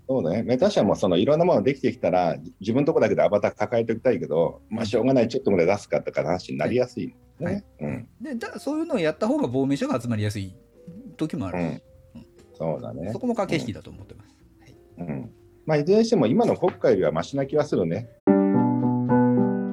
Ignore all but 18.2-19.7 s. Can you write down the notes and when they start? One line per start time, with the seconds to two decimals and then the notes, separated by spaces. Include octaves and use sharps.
18.27 G3 D4
18.54 B2
18.82 B2
19.09 B2 B3
19.37 G3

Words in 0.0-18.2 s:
そうだね。メタ社もそのいろんなものできてきたら自分のとこだけでアバター抱えておきたいけど、まあしょうがないちょっとぐらい出すかとかの話になりやすい、ね。はいうん。でだそういうのをやった方が亡命者が集まりやすい時もある、うん。そうだねそ。こも駆け引きだと思ってます。うん。まあいずれにしても今の国家よりはマシな気はするね。